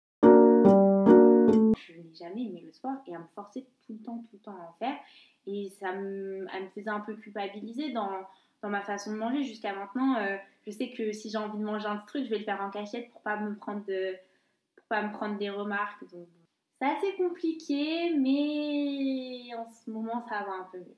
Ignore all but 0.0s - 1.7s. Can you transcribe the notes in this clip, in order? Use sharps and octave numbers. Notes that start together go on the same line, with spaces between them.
A#3 D4 F#4
G3
A#3 D4 F#4
A3